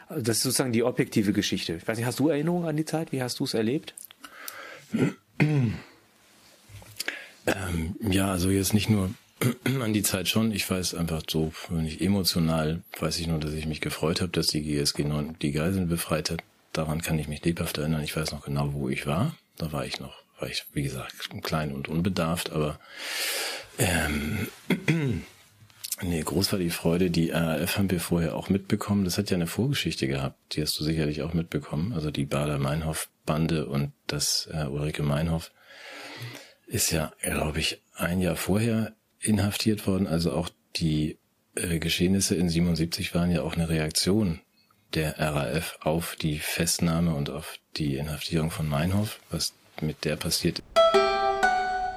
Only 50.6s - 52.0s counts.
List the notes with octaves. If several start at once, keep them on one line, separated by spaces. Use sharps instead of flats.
E5
G4
F#5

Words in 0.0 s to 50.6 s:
Also das ist sozusagen die objektive Geschichte. Ich weiß nicht, hast du Erinnerungen an die Zeit? Wie hast du es erlebt? Ähm, ja, also jetzt nicht nur an die Zeit schon. Ich weiß einfach so, wenn ich emotional, weiß ich nur, dass ich mich gefreut habe, dass die GSG 9 die Geiseln befreit hat. Daran kann ich mich lebhaft erinnern. Ich weiß noch genau, wo ich war. Da war ich noch, war ich, wie gesagt, klein und unbedarft, aber ähm, Nee, groß war die Freude. Die RAF haben wir vorher auch mitbekommen. Das hat ja eine Vorgeschichte gehabt. Die hast du sicherlich auch mitbekommen. Also die Bader-Meinhof-Bande und das äh, Ulrike Meinhof ist ja, glaube ich, ein Jahr vorher inhaftiert worden. Also auch die äh, Geschehnisse in 77 waren ja auch eine Reaktion der RAF auf die Festnahme und auf die Inhaftierung von Meinhof, was mit der passiert